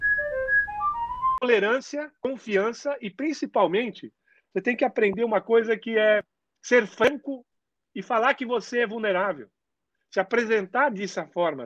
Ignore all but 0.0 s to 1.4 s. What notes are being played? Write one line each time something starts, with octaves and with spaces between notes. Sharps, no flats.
G#6
D5
C5
G#6
G#5
D6
A#5
B5
C6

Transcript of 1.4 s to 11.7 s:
tolerância, confiança e principalmente você tem que aprender uma coisa que é ser franco e falar que você é vulnerável. Se apresentar dessa forma,